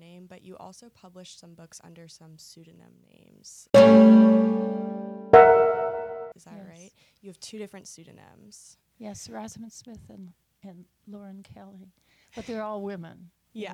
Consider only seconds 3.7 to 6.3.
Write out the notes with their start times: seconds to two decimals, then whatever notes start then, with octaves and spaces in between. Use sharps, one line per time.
3.74 G3 A3 C#4 C#5
5.33 A#4 E5 F#5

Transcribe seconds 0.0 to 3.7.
name, but you also published some books under some pseudonym names.